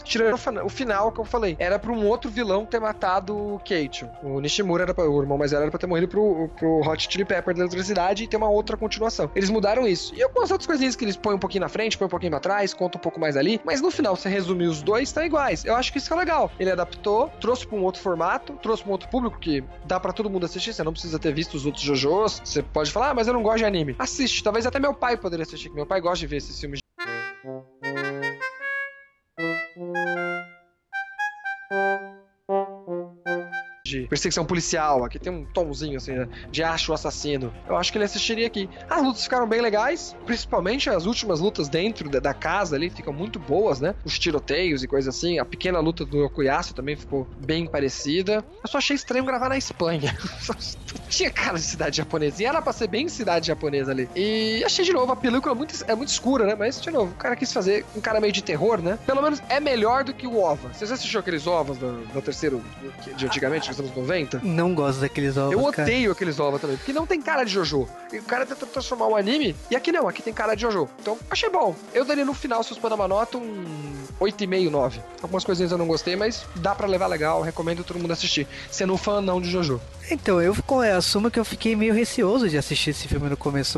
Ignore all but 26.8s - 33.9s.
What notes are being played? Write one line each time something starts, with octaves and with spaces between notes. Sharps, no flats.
F4
A#2 G4
C3
C#3 A#4
F4
G4
A#4
C5
C#5
E3 E5
F3
G#5
G5
F5
G5
G#5
G5
G3 G5
G3
F3
F3 G5
G5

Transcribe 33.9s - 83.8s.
de perseguição policial, aqui tem um tomzinho assim, né, de acho o assassino. Eu acho que ele assistiria aqui. As lutas ficaram bem legais, principalmente as últimas lutas dentro da, casa ali, ficam muito boas, né? Os tiroteios e coisas assim. A pequena luta do Okuyasu também ficou bem parecida. Eu só achei estranho gravar na Espanha. Tinha cara de cidade japonesa. E era pra ser bem cidade japonesa ali. E achei de novo, a película é muito, é muito escura, né? Mas, de novo, o cara quis fazer um cara meio de terror, né? Pelo menos é melhor do que o OVA. Você já assistiu aqueles OVAs do, do terceiro de antigamente, dos anos 90? Não gosto OVAs. Eu odeio cara. aqueles OVAs também, porque não tem cara de Jojo. E o cara tenta transformar um anime, e aqui não, aqui tem cara de Jojo. Então, achei bom. Eu daria no final, se pôr uma nota, um 8,5, 9. Algumas coisinhas eu não gostei, mas dá para levar legal, recomendo todo mundo assistir. Sendo um fã não de Jojo. Então, eu é, assumo que eu fiquei meio receoso de assistir esse filme no começo,